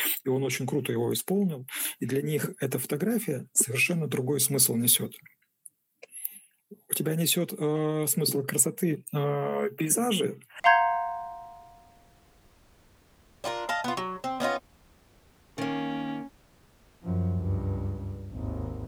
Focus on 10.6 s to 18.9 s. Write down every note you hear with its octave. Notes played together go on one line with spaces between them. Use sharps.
F5 F#5 A#5 C6 G6 G#6
D4 F4 G4 A#4
D#5 F5 A5
B3 F4
F#3
C4
B3 C#4 D#4 F4
D#3 A#3 C#4
F#2 F3
C#2 G2
G#1 D#2